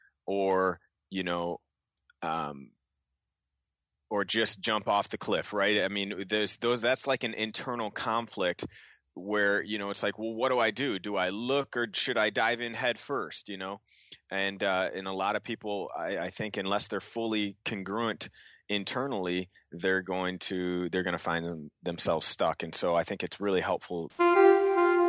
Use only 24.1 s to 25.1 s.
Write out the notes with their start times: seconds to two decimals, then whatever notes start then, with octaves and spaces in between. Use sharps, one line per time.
24.20 F4
24.36 G4
24.77 F4